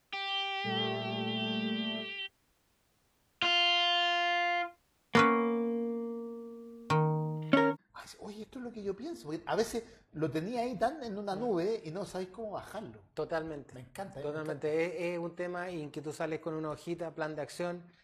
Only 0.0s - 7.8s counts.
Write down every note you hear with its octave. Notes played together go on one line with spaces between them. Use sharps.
G4
A#2 G3 A3
F4
A#3 B3 C#4 B4
D#3
C#4 A#4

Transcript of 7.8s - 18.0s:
ay, oye, esto es lo que yo pienso. Porque a veces lo tenía ahí tan en una nube y no sabéis cómo bajarlo. Totalmente. Me encanta, eh, me Totalmente. Es, es un tema en que tú sales con una hojita, plan de acción,